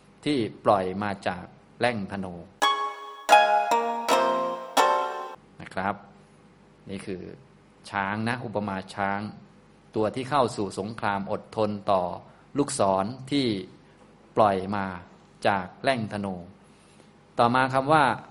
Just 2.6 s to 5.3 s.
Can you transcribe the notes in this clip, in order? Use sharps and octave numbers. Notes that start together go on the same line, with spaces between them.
G#4 C#6
G#3 F5 G#5
A#3
C3 F3 A#3 C5
G3 F#4 A4 C5